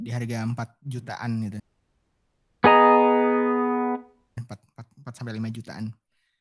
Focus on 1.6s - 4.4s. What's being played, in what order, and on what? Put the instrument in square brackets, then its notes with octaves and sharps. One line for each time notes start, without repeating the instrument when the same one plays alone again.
[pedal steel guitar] B3 G#4 D#5 A#5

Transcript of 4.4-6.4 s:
4, 4, 4 sampai 5 jutaan.